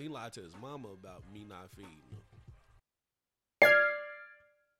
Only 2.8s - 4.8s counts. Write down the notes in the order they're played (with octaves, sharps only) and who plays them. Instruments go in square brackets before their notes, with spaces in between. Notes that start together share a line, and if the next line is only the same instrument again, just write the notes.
[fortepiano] D5 [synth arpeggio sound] F6 G#6 C7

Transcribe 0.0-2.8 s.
he lied to his mama about me not feeding him.